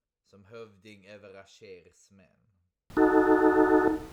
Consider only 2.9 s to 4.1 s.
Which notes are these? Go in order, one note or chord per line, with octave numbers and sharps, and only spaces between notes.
D#4 F#4 A4